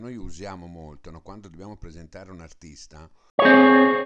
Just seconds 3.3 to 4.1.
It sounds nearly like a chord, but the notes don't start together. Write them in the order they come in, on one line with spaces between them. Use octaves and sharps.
C#5 G#4 C4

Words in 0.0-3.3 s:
noi usiamo molto, no? quando dobbiamo presentare un artista